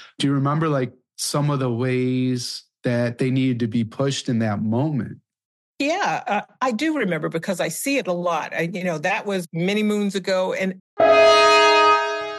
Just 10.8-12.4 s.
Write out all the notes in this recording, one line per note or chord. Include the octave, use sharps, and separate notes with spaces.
D#4 G#4 E5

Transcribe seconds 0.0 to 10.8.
Do you remember like some of the ways that they needed to be pushed in that moment? Yeah, uh, I do remember because I see it a lot. I, you know, that was many moons ago, and